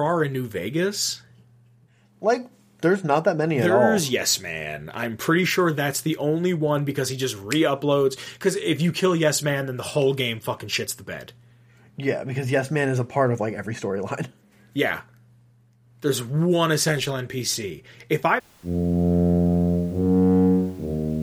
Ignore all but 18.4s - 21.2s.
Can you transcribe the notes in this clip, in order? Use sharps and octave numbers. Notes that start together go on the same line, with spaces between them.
F2
F#2
D#2